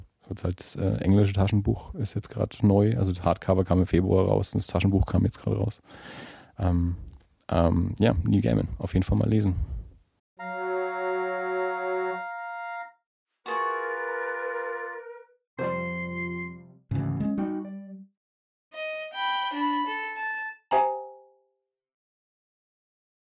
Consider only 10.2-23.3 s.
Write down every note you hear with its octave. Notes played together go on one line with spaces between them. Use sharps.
F#3 F5 A#5
F4 F#4 G#4 A#4 B4 D5 C#6
F2 C3 F3 G3 C5 C6
D2 G#2 C#3 E3
G#3 C#4
G3 D#4 F#4 G5
D5
D#5
G5 B5
D4 B5
A4
A5
G4 C5 E5 G5 G#5 A#5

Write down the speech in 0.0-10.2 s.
Wird halt das äh, englische Taschenbuch ist jetzt gerade neu. Also das Hardcover kam im Februar raus und das Taschenbuch kam jetzt gerade raus. Ähm, ähm, ja, Neil Gaiman, auf jeden Fall mal lesen.